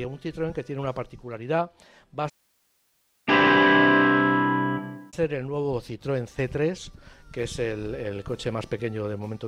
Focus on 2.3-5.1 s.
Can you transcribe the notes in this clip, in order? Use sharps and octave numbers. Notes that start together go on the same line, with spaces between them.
C2 D4 E4 G4 B4 C5